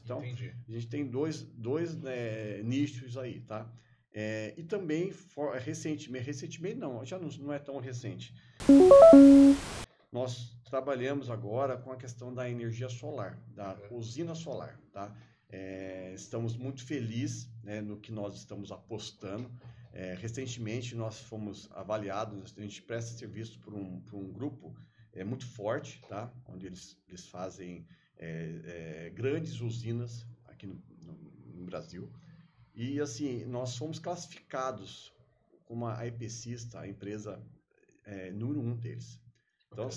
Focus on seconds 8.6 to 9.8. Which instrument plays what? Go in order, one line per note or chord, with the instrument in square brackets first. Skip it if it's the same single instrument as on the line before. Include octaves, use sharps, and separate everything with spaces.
[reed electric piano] C#4
F#4
C#5
E5
C#4